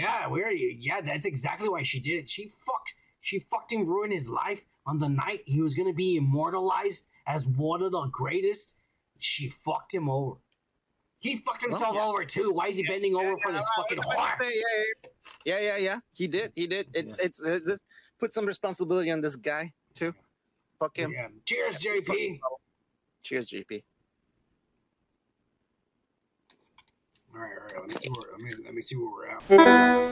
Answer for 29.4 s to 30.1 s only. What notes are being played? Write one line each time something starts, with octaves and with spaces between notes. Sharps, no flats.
G3
E4
B3